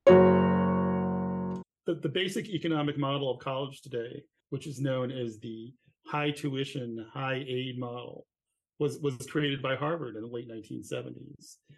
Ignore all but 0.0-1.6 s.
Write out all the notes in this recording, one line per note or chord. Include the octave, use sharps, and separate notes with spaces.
F#1 F#4 C#5